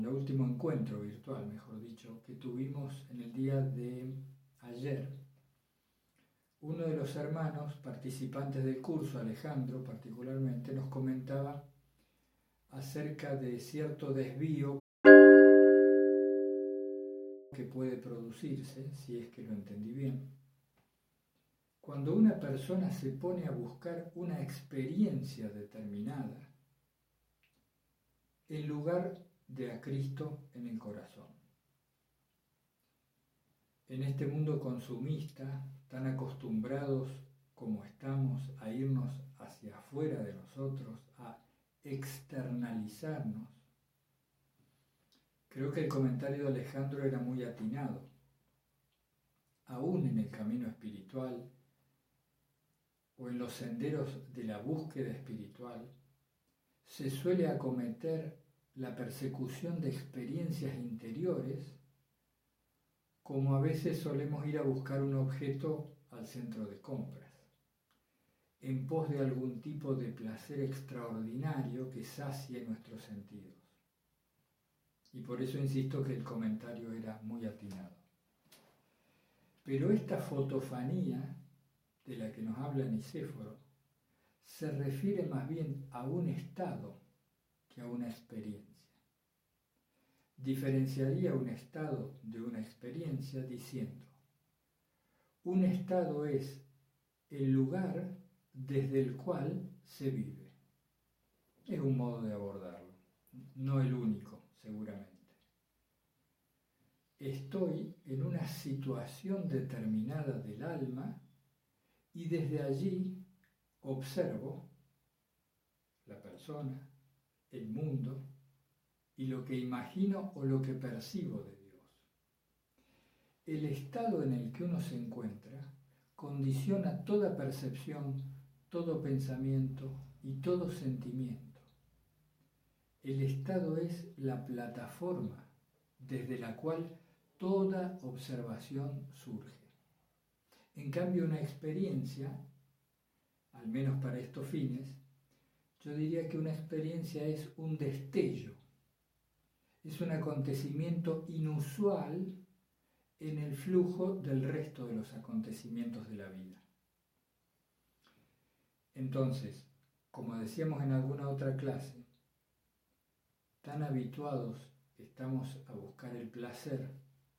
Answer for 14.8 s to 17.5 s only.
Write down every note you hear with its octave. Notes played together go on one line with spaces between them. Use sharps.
D4 G4 C5 D#5 G#6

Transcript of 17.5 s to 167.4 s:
que puede producirse, si es que lo entendí bien, cuando una persona se pone a buscar una experiencia determinada en lugar de a Cristo en el corazón. En este mundo consumista, tan acostumbrados como estamos a irnos hacia afuera de nosotros, a externalizarnos, creo que el comentario de Alejandro era muy atinado. Aún en el camino espiritual, o en los senderos de la búsqueda espiritual, se suele acometer la persecución de experiencias interiores, como a veces solemos ir a buscar un objeto al centro de compras, en pos de algún tipo de placer extraordinario que sacie nuestros sentidos. Y por eso insisto que el comentario era muy atinado. Pero esta fotofanía de la que nos habla Nicéforo se refiere más bien a un estado que a una experiencia. Diferenciaría un estado de una experiencia diciendo, un estado es el lugar desde el cual se vive. Es un modo de abordarlo, no el único, seguramente. Estoy en una situación determinada del alma y desde allí observo la persona, el mundo y lo que imagino o lo que percibo de Dios. El estado en el que uno se encuentra condiciona toda percepción, todo pensamiento y todo sentimiento. El estado es la plataforma desde la cual toda observación surge. En cambio, una experiencia, al menos para estos fines, yo diría que una experiencia es un destello, es un acontecimiento inusual en el flujo del resto de los acontecimientos de la vida. Entonces, como decíamos en alguna otra clase, tan habituados estamos a buscar el placer